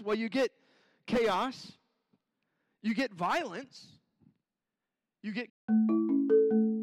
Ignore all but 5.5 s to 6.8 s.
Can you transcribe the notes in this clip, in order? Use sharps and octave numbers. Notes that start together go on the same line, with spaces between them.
A3
E4
C#4
A4
A3